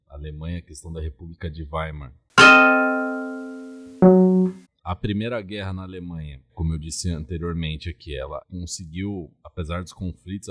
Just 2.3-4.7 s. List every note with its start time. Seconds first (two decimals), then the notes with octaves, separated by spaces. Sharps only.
2.38 C4 A4 D#5 F6
4.02 F#3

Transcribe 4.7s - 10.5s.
A Primeira Guerra na Alemanha, como eu disse anteriormente aqui, ela conseguiu, apesar dos conflitos,